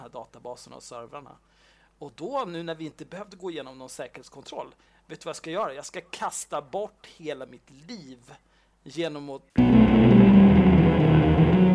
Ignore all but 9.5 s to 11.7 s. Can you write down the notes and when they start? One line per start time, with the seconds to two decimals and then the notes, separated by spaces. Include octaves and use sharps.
9.58 B1 B3
9.72 B1 A3
9.88 B2 A3
10.03 B2
10.11 G3
10.17 B1
10.33 E1 G3
10.48 D#2
10.55 F#3
10.63 D#2
10.78 E1 E3
10.93 E1
11.00 D#3
11.08 D#2
11.22 D#2 D#3
11.38 E1 E3
11.53 F#3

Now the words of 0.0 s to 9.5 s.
här databaserna och servrarna. Och då, nu när vi inte behövde gå igenom någon säkerhetskontroll, vet du vad jag ska göra? Jag ska kasta bort hela mitt liv genom att